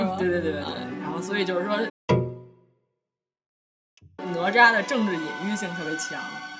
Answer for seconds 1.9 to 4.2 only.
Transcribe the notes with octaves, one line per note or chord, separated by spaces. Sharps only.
B2 F3 G3 G#3 A#4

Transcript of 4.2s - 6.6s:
哪吒的政治隐喻性特别强。